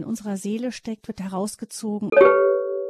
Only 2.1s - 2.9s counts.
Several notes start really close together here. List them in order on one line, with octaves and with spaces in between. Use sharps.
A4 C#5 G4 B4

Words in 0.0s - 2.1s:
in unserer Seele steckt, wird herausgezogen